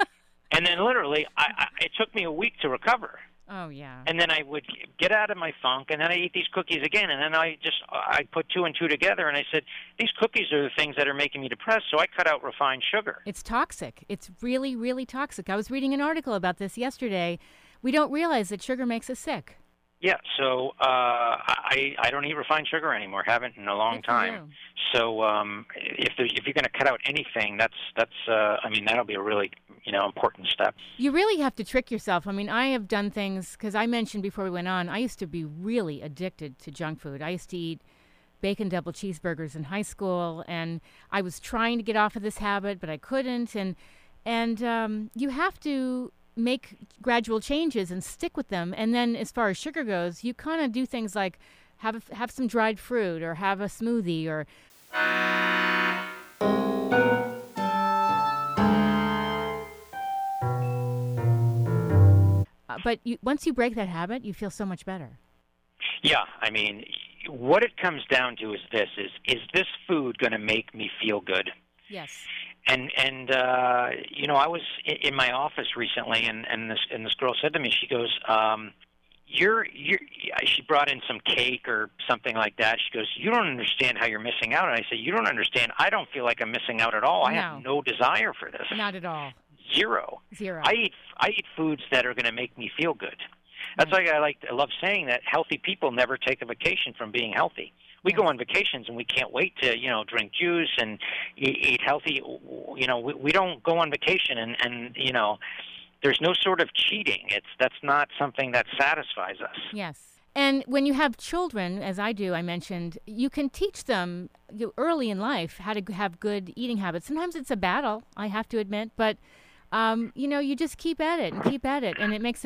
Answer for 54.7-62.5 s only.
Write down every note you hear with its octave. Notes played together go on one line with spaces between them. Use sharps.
F#3 B3 D#4 F4 F#5
C2 G#3
A#2 B3 A#4 B4 F#5
G3 E5 A5 E6
C#3
D2 G#3 D#4 A4 C6
G5
B2
E7
A#2
A1
G2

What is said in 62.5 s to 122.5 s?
Uh, but you, once you break that habit, you feel so much better. Yeah, I mean, what it comes down to is this: is is this food going to make me feel good? Yes. And and uh, you know, I was in my office recently, and and this and this girl said to me, she goes. um you're you're she brought in some cake or something like that. She goes you don't understand how you're missing out. And i said you don't understand. I don't feel like i'm missing out at all. I have no. desire for this. Not at all. Zero. Zero. I eat i eat foods that are going to make me feel good. That's right. why i like i love saying that healthy people never take a vacation from being healthy. We go on vacations and we can't wait to you know drink juice and eat, eat healthy. You know we, we don't go on vacation and and you know there's no sort of cheating. It's that's not something that satisfies us. Yes. And when you have children, as I do, I mentioned, you can teach them you, early in life how to have good eating habits. Sometimes it's a battle, I have to admit, but um, you know, you just keep at it and keep at it, and it makes